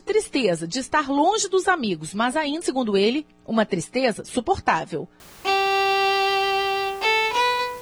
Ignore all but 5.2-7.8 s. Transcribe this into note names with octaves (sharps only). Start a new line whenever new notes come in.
G4
A4
B4